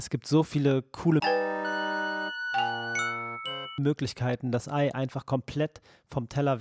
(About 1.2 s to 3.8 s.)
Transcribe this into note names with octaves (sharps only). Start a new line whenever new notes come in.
G3 D#4 B4 G5 G#5 A#5 A6
F#6
A#2 G5 G#5
E6 C#7
C#3 C5 F#7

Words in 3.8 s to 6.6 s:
Möglichkeiten, das Ei einfach komplett vom Teller